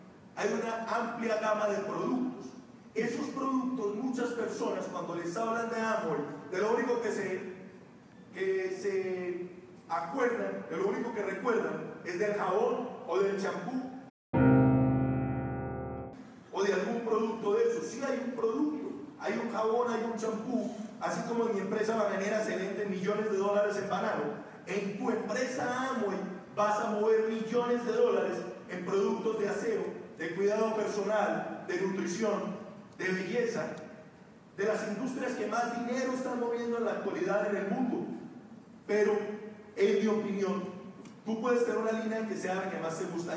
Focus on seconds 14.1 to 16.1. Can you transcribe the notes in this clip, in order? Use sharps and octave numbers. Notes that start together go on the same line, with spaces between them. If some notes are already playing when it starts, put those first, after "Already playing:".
D#1 G#2 C3 A#4